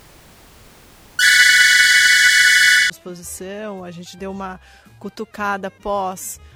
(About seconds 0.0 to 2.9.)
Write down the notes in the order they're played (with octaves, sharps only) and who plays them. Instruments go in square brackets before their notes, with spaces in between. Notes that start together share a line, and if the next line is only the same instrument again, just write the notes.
[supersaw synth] F#6 G#6 A6 B6 C#7